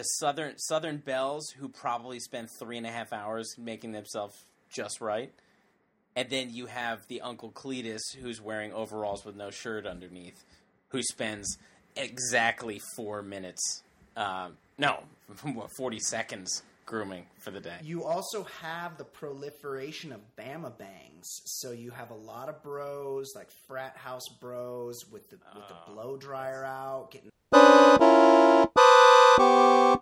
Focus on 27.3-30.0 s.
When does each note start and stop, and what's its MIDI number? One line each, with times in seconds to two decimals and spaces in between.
27.53 27.96 61
27.53 27.96 62
27.53 27.96 71
27.53 27.96 72
27.53 27.96 87
27.53 27.96 90
28.00 28.64 61
28.00 28.64 64
28.00 28.64 65
28.00 28.64 70
28.77 29.37 71
28.77 29.37 72
28.77 29.37 81
28.77 29.37 86
28.77 29.37 87
28.77 29.37 90
29.39 29.94 59
29.39 29.94 67
29.39 29.94 72
29.39 29.94 85
29.39 29.94 86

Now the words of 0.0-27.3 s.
southern southern belles who probably spend three and a half hours making themselves just right, and then you have the Uncle Cletus who's wearing overalls with no shirt underneath, who spends exactly four minutes. Um, no, forty seconds grooming for the day. You also have the proliferation of Bama bangs. So you have a lot of bros, like frat house bros, with the with the blow dryer out, getting